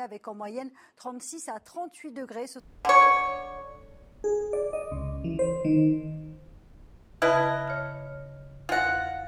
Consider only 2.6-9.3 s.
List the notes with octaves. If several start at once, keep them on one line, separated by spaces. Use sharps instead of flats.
D3 C#5
G#4
D5
D#5
C#2
E3
C5
D#3
C#3 E4 B4 D#5 A5
C#5 F6
E2 F4 F#5 A#6